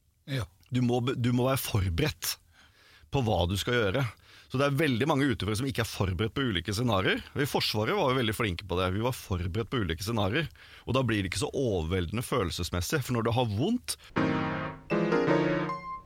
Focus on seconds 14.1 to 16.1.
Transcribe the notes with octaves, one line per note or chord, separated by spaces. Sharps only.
F#2 A2 D#3 C4 D#4
E3 F3 G#3 D5 E7
C4 D4 F4 G#4 A#4
D3 F3 D#4 E4 A#4 C#5
C6